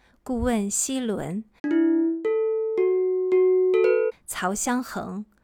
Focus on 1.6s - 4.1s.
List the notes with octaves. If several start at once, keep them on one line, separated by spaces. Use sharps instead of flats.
D4
E4
A4
F#4
F#4
A4
B4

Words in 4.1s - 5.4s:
曹香恒、